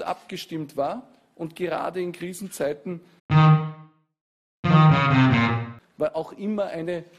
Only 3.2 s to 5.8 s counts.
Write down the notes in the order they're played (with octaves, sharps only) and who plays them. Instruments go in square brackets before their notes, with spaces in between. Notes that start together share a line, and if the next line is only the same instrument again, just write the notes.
[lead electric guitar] D#3
F3
D#3
C#3
C3
A#2